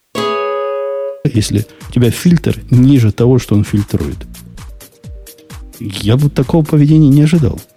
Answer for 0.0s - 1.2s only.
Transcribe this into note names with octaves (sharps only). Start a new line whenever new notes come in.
G#4 B4 C#5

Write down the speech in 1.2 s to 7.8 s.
Если у тебя фильтр ниже того, что он фильтрует. Я бы такого поведения не ожидал.